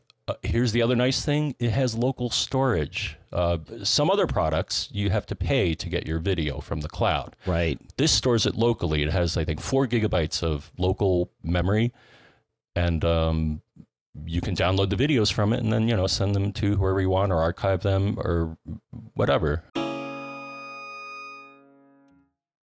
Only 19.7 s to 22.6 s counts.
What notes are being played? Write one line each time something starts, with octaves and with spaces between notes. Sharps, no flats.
C#3 A#3 C#4 E4 D#6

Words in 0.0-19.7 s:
uh, here's the other nice thing: it has local storage. Uh, some other products you have to pay to get your video from the cloud. Right. This stores it locally. It has, I think, four gigabytes of local memory, and um, you can download the videos from it and then you know send them to whoever you want or archive them or whatever.